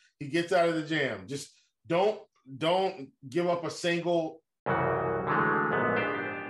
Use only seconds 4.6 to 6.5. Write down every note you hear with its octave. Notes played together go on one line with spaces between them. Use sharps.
C2 F#2 C#3 E3 F#4
D3 E3 F#3 G#3 A3
A#1 G#2 B3
D4 G4 C5